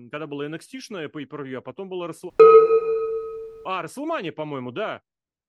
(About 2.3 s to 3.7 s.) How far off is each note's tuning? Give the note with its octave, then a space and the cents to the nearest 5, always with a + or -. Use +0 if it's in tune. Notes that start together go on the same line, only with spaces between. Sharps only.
A4 +30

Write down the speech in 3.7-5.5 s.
А, Расселмания, по-моему, да.